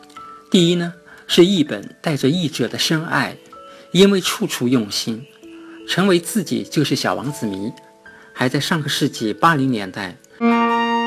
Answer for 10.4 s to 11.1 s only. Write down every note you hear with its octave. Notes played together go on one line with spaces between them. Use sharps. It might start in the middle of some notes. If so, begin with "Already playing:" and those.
Already playing: A#3
A#5
A#5